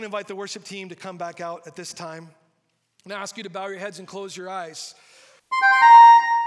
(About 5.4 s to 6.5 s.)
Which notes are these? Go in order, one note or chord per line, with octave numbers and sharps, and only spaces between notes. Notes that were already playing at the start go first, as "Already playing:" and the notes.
C6
G5
C6
A#5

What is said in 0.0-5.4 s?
to invite the worship team to come back out at this time and ask you to bow your heads and close your eyes.